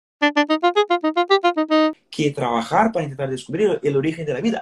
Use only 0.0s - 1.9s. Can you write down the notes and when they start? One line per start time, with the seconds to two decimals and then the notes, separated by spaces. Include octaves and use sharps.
0.22 D4
0.36 D4
0.50 D#4
0.63 F4
0.76 G#4
0.90 F4
1.04 D#4
1.17 F4
1.31 G4
1.44 F4
1.57 D#4
1.71 D#4